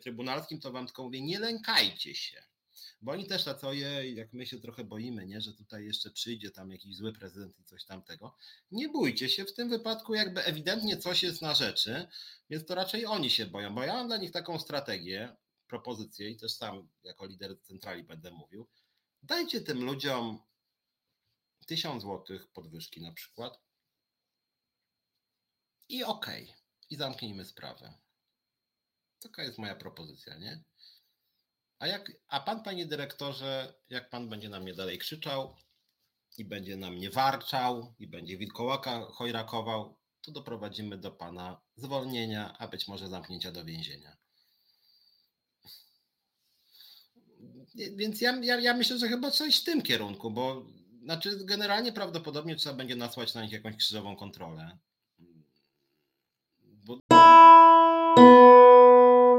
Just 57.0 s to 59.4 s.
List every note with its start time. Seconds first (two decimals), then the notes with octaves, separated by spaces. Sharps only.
57.11 E4
58.17 B3